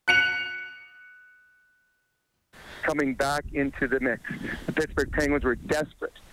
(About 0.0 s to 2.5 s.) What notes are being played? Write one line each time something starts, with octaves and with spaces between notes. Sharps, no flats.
F#6 C#7 F7